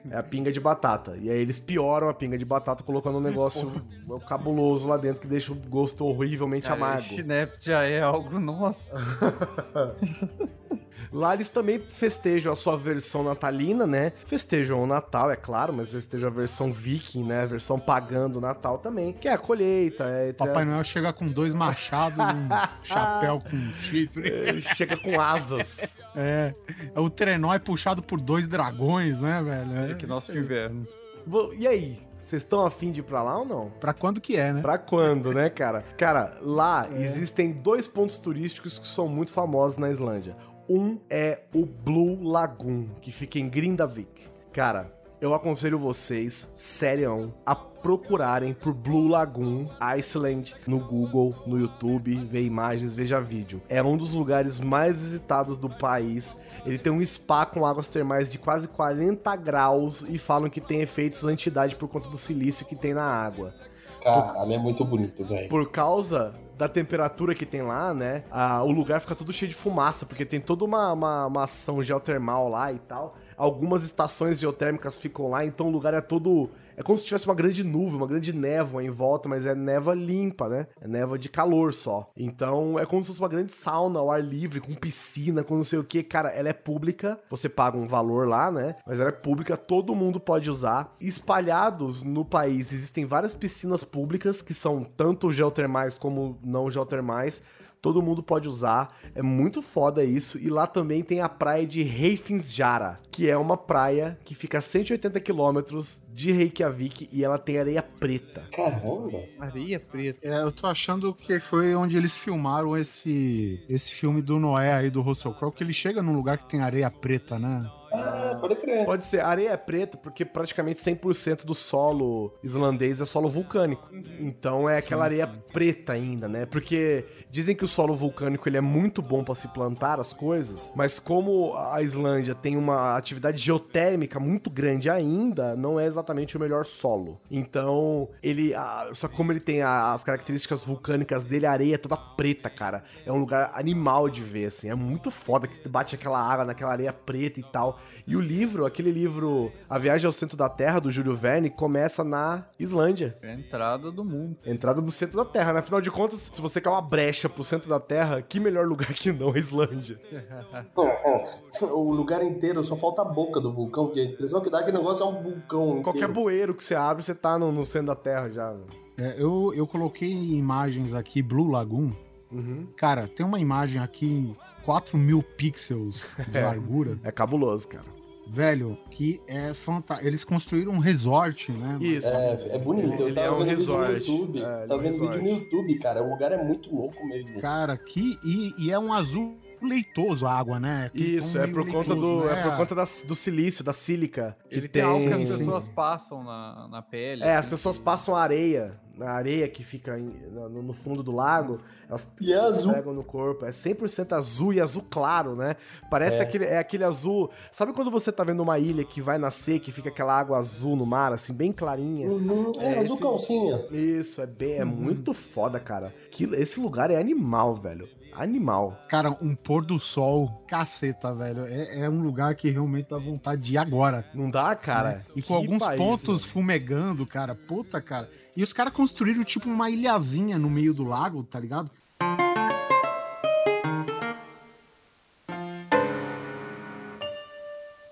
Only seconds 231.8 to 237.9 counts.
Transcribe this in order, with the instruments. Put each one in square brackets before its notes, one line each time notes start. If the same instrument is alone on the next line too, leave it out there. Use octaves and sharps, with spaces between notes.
[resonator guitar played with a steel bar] F3
F4
A3
C#5
C5
E5
D#5
G#4
D#3
A4
A#3
[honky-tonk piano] F3 F4
[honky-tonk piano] A1 G#2 C#3 [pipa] D4 B4 C5
[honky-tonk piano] D5 F7